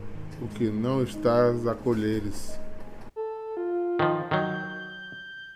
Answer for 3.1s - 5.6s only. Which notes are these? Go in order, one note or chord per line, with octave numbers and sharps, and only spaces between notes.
A4
F4
D#3 F3
D#3 F#3 G6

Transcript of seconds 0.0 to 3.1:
o que não estás a colheres